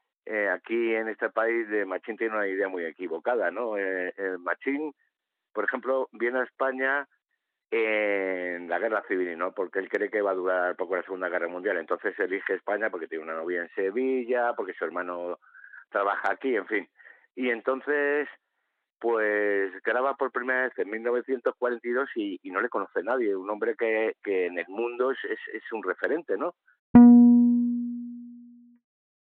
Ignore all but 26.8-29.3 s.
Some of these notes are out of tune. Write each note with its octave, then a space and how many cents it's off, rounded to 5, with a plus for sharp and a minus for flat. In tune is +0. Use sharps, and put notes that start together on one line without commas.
B3 -45